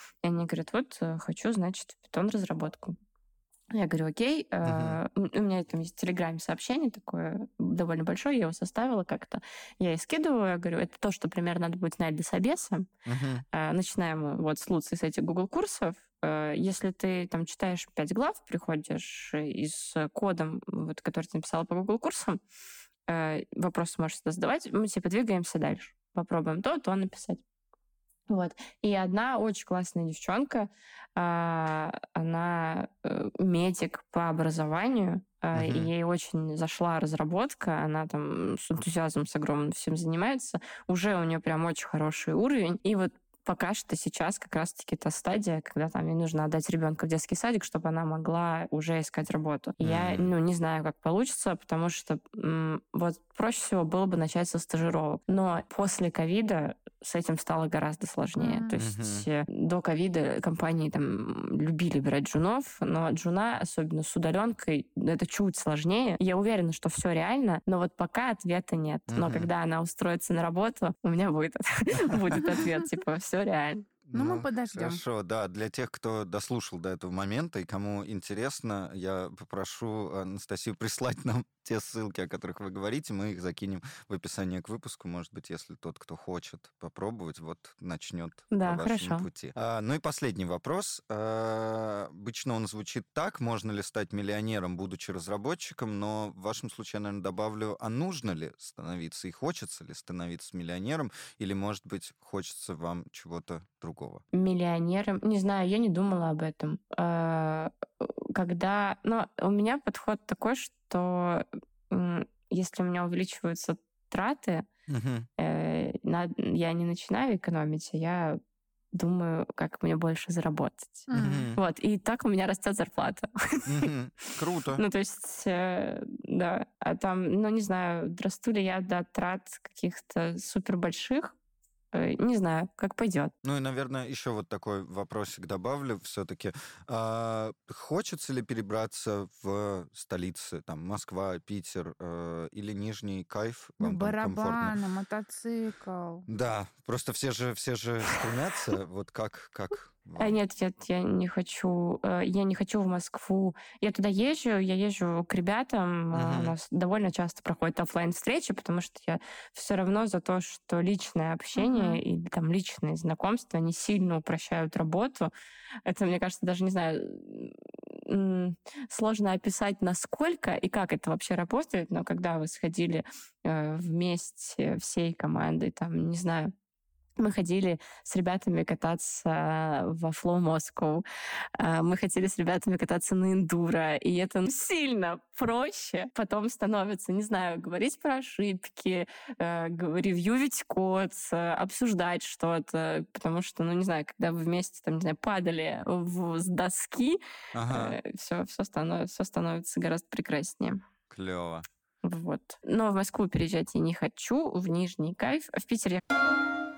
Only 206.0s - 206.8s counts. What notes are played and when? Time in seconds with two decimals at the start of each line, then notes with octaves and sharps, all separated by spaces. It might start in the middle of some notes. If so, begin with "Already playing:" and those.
206.10 C#4 F5
206.25 D#4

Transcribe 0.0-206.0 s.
и они говорят, вот, э, хочу, значит, питон-разработку. Я говорю, окей. Uh-huh. у меня там есть в Телеграме сообщение такое довольно большое, я его составила как-то. Я и скидываю, я говорю, это то, что примерно надо будет знать для собеса. Uh-huh. начинаем вот с Луции с этих Google курсов. если ты там читаешь пять глав, приходишь и с кодом, вот, который ты написала по Google курсам, э, вопросы можешь задавать, мы типа двигаемся дальше. Попробуем то, то написать. Вот. И одна очень классная девчонка, э, она э, медик по образованию, Uh-huh. И ей очень зашла разработка, она там с энтузиазмом с огромным всем занимается. Уже у нее прям очень хороший уровень. И вот пока что сейчас как раз-таки та стадия, когда там ей нужно отдать ребенка в детский садик, чтобы она могла уже искать работу. Mm-hmm. Я, ну, не знаю, как получится, потому что м- вот проще всего было бы начать со стажировок. Но после ковида с этим стало гораздо сложнее. Mm-hmm. То есть mm-hmm. до ковида компании там любили брать джунов, но джуна, особенно с удаленкой, это чуть сложнее. Я уверена, что все реально, но вот пока ответа нет. Mm-hmm. Но когда она устроится на работу, у меня будет, будет ответ, типа, все реально. Ну, ну, мы подождем. Хорошо, да. Для тех, кто дослушал до этого момента и кому интересно, я попрошу Анастасию прислать нам те ссылки, о которых вы говорите, мы их закинем в описании к выпуску. Может быть, если тот, кто хочет попробовать, вот начнет да, по вашему хорошо. пути. А, ну и последний вопрос. А, обычно он звучит так: можно ли стать миллионером, будучи разработчиком? Но в вашем случае я, наверное, добавлю: а нужно ли становиться и хочется ли становиться миллионером? Или, может быть, хочется вам чего-то другого? Миллионером? Не знаю, я не думала об этом. А, когда... Ну, у меня подход такой, что что если у меня увеличиваются траты, uh-huh. э, на, я не начинаю экономить, а я думаю, как мне больше заработать. Uh-huh. Вот, и так у меня растет зарплата. Uh-huh. Круто. ну, то есть, э, да, а там, ну, не знаю, расту ли я до трат каких-то супер больших, не знаю, как пойдет. Ну и, наверное, еще вот такой вопросик добавлю все-таки. А, хочется ли перебраться в столицы, там, Москва, Питер э, или Нижний Кайф? Вам Барабаны, мотоцикл. Да, просто все же, все же стремятся. Вот как, как а нет, нет, я не хочу. Э, я не хочу в Москву. Я туда езжу, я езжу к ребятам. Uh-huh. У нас довольно часто проходят офлайн встречи, потому что я все равно за то, что личное общение uh-huh. и там личные знакомства они сильно упрощают работу. Это, мне кажется, даже не знаю сложно описать, насколько и как это вообще работает, но когда вы сходили э, вместе всей командой, там, не знаю, мы ходили с ребятами кататься во Flow Moscow. А, мы хотели с ребятами кататься на эндуро. И это сильно проще потом становится, не знаю, говорить про ошибки, э, ревьювить код, обсуждать что-то. Потому что, ну, не знаю, когда вы вместе, там, не знаю, падали в, с доски, ага. все, все, становится, все становится гораздо прекраснее. Клево. Вот. Но в Москву переезжать я не хочу, в Нижний Кайф. В Питер я